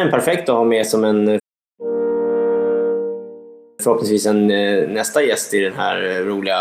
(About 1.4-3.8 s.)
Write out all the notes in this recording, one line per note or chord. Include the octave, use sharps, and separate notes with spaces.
A#2 G3 A#3 D4 A#4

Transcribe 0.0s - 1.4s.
är en perfekt att ha med som en,